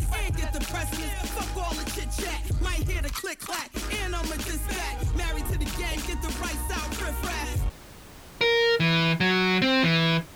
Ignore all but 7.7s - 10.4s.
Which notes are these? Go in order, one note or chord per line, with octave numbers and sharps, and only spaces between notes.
A#4
E3
F#3
C4
E3